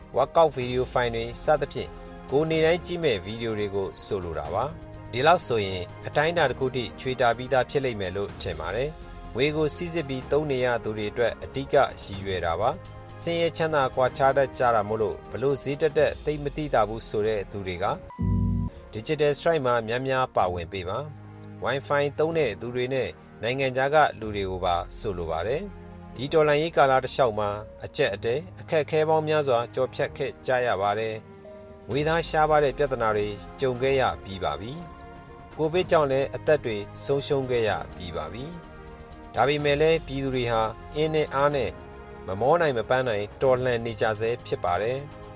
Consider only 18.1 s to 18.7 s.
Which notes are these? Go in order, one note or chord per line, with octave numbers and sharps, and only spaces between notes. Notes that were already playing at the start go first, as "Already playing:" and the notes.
Already playing: B5
A1 G2 D#3 F#3 A#3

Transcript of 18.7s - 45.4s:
Digital Strike မှာများများပါဝင်ပေးပါ Wi-Fi သုံးတဲ့သူတွေနဲ့ နိုင်ငံခြားကလူတွေကိုပါဆိုလိုပါတယ်ဒီတော်လန်ရေးကာလတစ်လျှောက်မှာအကျက်အတဲအခက်ခဲပေါင်းများစွာကြော်ဖြတ်ခဲ့ကြရပါတယ်ငွေသားရှားပါတဲ့ပြဿနာတွေကြုံခဲ့ရပြီးပါပြီကိုဗစ်ကြောင့်လည်းအသက်တွေဆုံးရှုံးခဲ့ရပြီးပါပြီဒါပေမဲ့လည်းပြည်သူတွေဟာအင်းနဲ့အားနဲ့မမောနိုင်မပန်းနိုင်တော်လှန်နေကြဆဲဖြစ်ပါတယ်